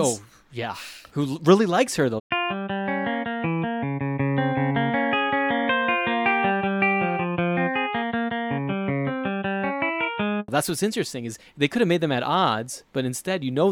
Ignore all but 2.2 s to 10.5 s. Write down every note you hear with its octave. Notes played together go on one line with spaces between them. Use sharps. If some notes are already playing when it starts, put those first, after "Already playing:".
F4
G3
G3
C#4
A#3
A#3
E3
A#3
C#3
C#3
C#3
C4
C#3
A#3
C#4
G#4
C#4
A#3
C5
F4
A#3
G4
G3
G3
G4
F3
F3
F3
C4
G#4
A#3
A#3
A#3
C#3
G3
C#3
C4
G3
G3
C#4
E4
A#4
G#3